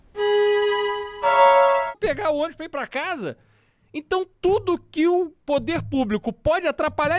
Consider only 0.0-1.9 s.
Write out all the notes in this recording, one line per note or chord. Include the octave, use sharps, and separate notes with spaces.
G#4 B5
C#5 E5 F5 A#5 B5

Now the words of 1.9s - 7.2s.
pegar o ônibus para ir para casa. Então, tudo que o poder público pode atrapalhar,